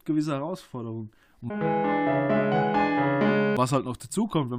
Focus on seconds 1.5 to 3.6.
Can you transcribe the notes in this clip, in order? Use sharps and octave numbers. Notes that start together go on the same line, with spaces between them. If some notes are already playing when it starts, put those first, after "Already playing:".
Already playing: G#3
E3
D4
C#3 E5
G#3 E5
E3 F#5
D4 G#5
C#3
G#3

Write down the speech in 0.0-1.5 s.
gewisse Herausforderungen. Und